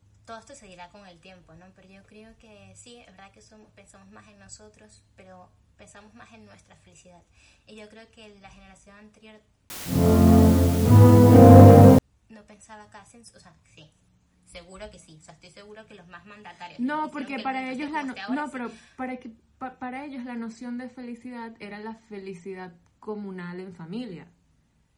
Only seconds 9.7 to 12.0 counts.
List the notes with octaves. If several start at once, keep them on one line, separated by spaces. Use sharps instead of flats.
F2 C#3 F3 A3
G#2 E3 B3
G2 D3 G#3 A#3 C4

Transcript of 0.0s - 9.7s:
todo esto seguirá con el tiempo, ¿no? Pero yo creo que sí, es verdad que somos, pensamos más en nosotros, pero pensamos más en nuestra felicidad. Y yo creo que la generación anterior